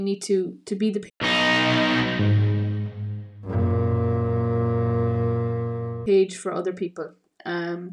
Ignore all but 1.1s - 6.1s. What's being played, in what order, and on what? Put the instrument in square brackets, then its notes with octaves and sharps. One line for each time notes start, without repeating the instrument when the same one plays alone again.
[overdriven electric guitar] B1 D#4
[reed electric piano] G#2
[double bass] F#2 A#2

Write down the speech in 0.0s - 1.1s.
need to to be the